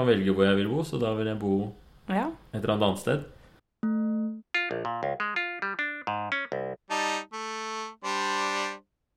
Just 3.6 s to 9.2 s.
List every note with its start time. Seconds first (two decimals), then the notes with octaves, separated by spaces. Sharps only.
3.83 A3
4.54 F4
4.71 A#1
4.85 A#2
5.03 C#2
5.20 G#3
5.36 F4
5.62 G3
5.79 D4
6.07 G#2
6.32 C#4
6.52 C2
6.91 G3 D#4 A5
7.33 A3
8.04 G3 D4 C5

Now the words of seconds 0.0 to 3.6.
kan velge hvor jeg vil bo, så da vil jeg bo Ja. et eller annet sted.